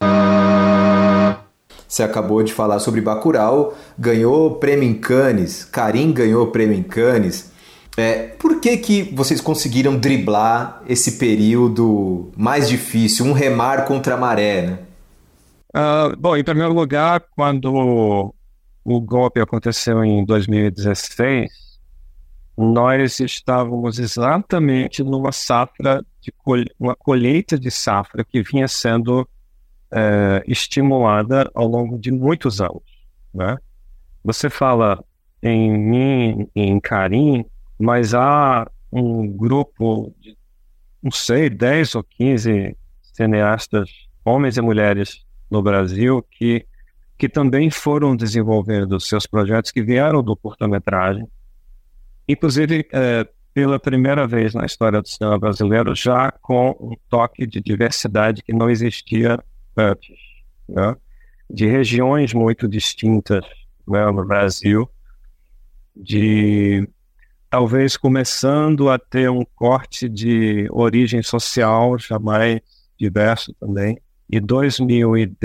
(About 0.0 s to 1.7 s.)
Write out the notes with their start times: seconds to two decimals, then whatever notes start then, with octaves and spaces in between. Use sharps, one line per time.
0.01 G2 D#4